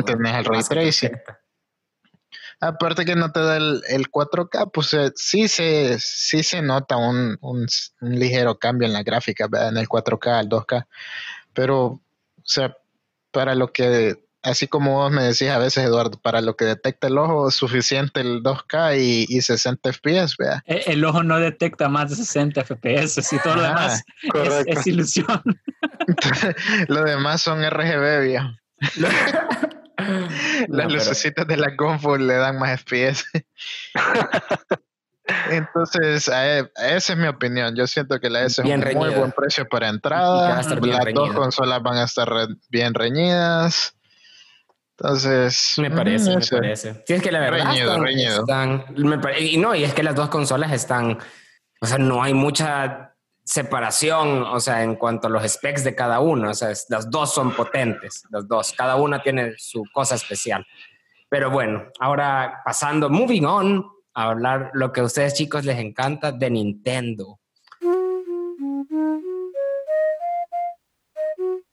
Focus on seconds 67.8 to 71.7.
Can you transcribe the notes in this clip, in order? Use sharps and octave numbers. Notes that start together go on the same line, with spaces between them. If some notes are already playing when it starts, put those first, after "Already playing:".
F4
F#4
F4
C#4
D#4
F#4
C#5
D#5
F5
F5
D#5
F#4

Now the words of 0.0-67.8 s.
tienes el ray tracing. Aparte que no te da el, 4K, pues eh, sí, se, sí se nota un, un, ligero cambio en la gráfica, en el 4K, al 2K. Pero, o sea, para lo que así como vos me decías a veces, Eduardo, para lo que detecta el ojo es suficiente el 2K y, 60 FPS, vea. E, el, ojo no detecta más de 60 FPS y todo lo demás es, ilusión. lo demás son RGB, vea. Las lucecitas de la compu le dan más FPS. Entonces, esa es mi opinión. Yo siento que la S es un muy buen precio para entrada. Las dos consolas van a estar bien reñidas. Entonces. Me parece, me parece. Sí, es que la verdad. Están, y no, y es que las dos consolas están. O sea, no hay mucha separación, o sea, en cuanto a los specs de cada uno. O sea, las dos son potentes, las dos. Cada una tiene su cosa especial. Pero bueno, ahora pasando, moving on, a hablar lo que a ustedes chicos les encanta de Nintendo.